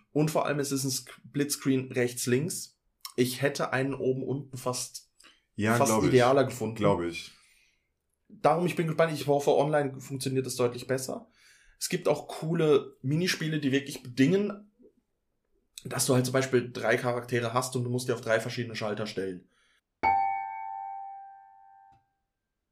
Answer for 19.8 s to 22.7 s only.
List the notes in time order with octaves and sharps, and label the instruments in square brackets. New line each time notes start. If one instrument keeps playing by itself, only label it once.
[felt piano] G5 A5 C#7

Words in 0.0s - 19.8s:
Und vor allem es ist ein Splitscreen rechts, links. Ich hätte einen oben unten fast, Ja, fast glaube ich. idealer gefunden. Glaube ich. Darum, ich bin gespannt. Ich hoffe, online funktioniert es deutlich besser. Es gibt auch coole Minispiele, die wirklich bedingen, dass du halt zum Beispiel drei Charaktere hast und du musst dir auf drei verschiedene Schalter stellen.